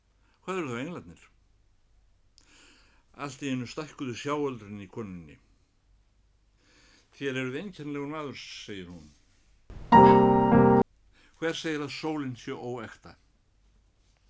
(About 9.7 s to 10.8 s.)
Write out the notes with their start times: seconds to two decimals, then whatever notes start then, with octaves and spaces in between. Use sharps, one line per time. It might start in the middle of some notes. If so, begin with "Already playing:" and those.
9.92 C3 G3 A#3 A#5
10.52 C3 G3 A#3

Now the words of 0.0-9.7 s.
hvað eru þá englarnir? Allt í einu stakkuðu sjáöldrin í koninni. Þér eruð einkennlegu maður, segir hún.